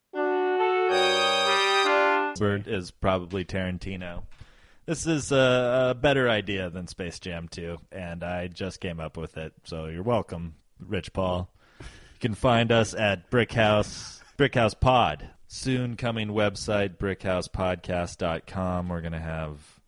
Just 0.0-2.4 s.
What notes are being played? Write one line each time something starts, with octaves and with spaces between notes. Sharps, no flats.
D4 F#4
A4
G2 A#4 C#5 G5 D#6 G6
G3 G4
D4 F4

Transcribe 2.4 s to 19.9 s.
Gilbert is probably Tarantino. This is a, a better idea than Space Jam 2, and I just came up with it. So you're welcome, Rich Paul. You can find us at Brickhouse Brickhouse Pod. Soon coming website brickhousepodcast.com. We're gonna have